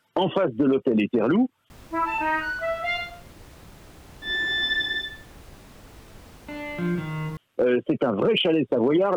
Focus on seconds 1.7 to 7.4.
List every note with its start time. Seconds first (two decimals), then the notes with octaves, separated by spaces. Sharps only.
1.91 E4
2.05 A5
2.19 D#4
2.40 F#6
2.59 E5
2.83 F5
4.26 A6
6.48 D4
6.78 F3
6.98 D#3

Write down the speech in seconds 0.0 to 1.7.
en face de l'hôtel Eterloo.